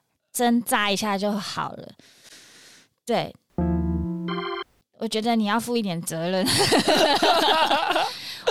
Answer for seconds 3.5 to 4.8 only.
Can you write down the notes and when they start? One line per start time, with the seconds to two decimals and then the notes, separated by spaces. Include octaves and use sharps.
3.58 D#2 F3 E4
4.28 F4 G4 C6